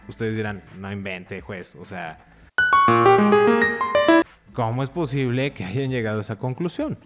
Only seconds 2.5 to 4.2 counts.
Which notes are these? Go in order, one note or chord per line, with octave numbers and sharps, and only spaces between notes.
F#6
C#6
A#2
G4
G#3
G#4
A#3
A#6
C6
D5
E4